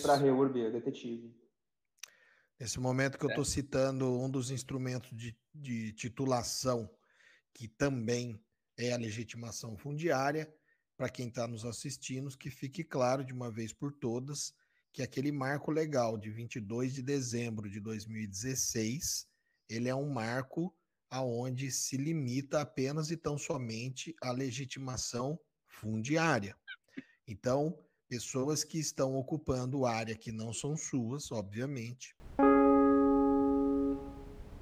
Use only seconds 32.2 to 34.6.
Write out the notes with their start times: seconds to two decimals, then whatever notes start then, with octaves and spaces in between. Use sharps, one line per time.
32.39 C#4 G#4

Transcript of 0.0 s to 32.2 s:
para a REURB, detetive. Nesse momento que eu estou é. citando um dos instrumentos de, de titulação, que também é a legitimação fundiária, para quem está nos assistindo, que fique claro de uma vez por todas que aquele marco legal de 22 de dezembro de 2016, ele é um marco aonde se limita apenas e tão somente à legitimação fundiária. Então, pessoas que estão ocupando área que não são suas, obviamente,